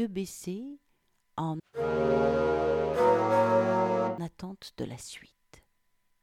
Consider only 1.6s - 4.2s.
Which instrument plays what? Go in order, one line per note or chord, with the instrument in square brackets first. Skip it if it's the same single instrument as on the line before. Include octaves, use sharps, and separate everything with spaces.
[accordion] D#2 C#3 [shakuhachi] A#4
[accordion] A2 F#3 A#3 [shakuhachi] B4
[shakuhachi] C#5